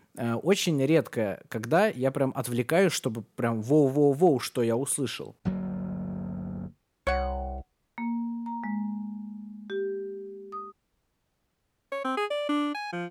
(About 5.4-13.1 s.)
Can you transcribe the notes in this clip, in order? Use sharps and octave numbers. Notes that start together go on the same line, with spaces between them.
G1 D2 F#3 A#3
C2 C#5 F#5
A#3
A#5
G#3
G4
D#6
C#5
C4
G#4
D5
D4
G#5
F3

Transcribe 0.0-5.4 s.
очень редко, когда я прям отвлекаюсь, чтобы прям воу-воу-воу, что я услышал.